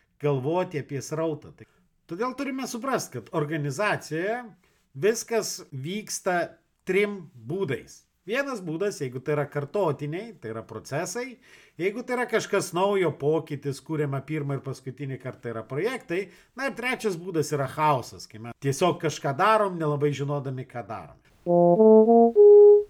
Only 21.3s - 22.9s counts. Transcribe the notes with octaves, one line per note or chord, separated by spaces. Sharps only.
F3
A3
A#3
G#4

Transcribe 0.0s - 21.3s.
galvoti apie srautą. Tai todėl turime suprasti, kad organizacijoje viskas vyksta trim būdais. Vienas būdas, jeigu tai yra kartotiniai, tai yra procesai, jeigu tai yra kažkas naujo, pokytis, kūriama pirmą ir paskutinį kartą yra projektai, na ir trečias būdas yra chaosas, kai mes tiesiog kažką darom, nelabai žinodami, ką darom.